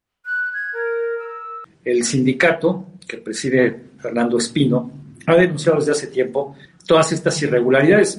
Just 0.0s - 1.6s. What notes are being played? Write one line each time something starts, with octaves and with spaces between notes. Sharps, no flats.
F#6
G#6
A#4
E6